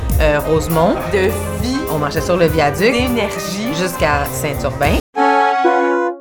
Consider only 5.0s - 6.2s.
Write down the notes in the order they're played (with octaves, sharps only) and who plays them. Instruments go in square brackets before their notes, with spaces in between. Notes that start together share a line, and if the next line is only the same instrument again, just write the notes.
[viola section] C#4 [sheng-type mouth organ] A4 G#5 [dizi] F#5
[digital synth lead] F4 [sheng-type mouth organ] B4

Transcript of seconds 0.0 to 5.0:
euh, Rosemont, de vie. On marchait sur le viaduc, d'énergie jusqu'à Saint-Urbain.